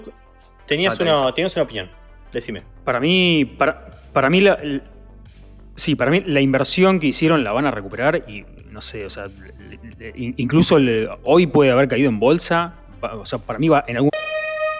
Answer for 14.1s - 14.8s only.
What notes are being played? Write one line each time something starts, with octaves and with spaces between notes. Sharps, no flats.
D#5